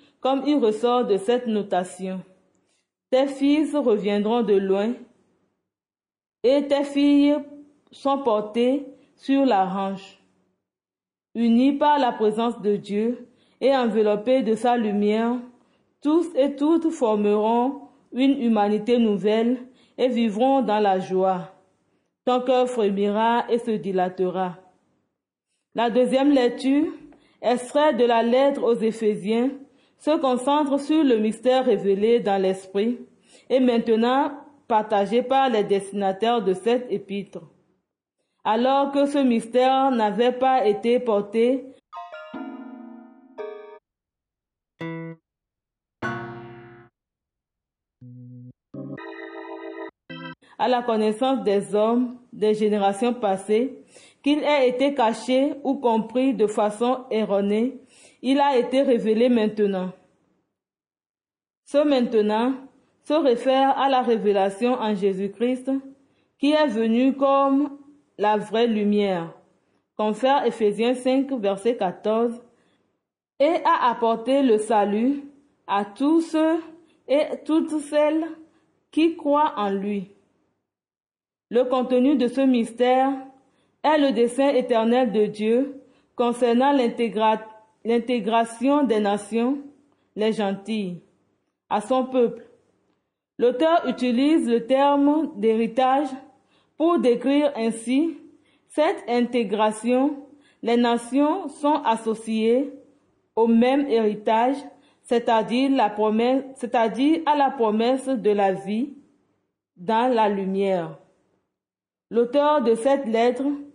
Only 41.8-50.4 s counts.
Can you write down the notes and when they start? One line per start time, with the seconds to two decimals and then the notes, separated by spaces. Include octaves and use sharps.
41.93 F5 A#5 C6 D#6
42.12 D#5 F6 F7
42.34 A#3 C4 C#4 E4
43.38 G#4 A4 D#5 A#5
44.81 E3
46.02 C2 A#2 F5 C#6 F#6
48.01 B2
48.74 C#3 G3 C4 C#4 D#4
48.98 E4 G4 A4 D#5 A#5 B5
50.10 E3 C4 B5 E6 G6